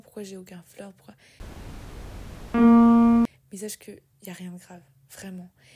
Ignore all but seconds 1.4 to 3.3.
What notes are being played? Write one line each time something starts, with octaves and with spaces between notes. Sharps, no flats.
A#3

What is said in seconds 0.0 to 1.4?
Pourquoi j'ai aucun fleur? Pourquoi...